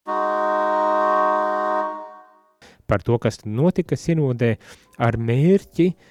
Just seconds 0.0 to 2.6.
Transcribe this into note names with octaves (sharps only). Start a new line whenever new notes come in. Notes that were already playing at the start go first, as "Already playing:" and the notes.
G#3 D#4 F#4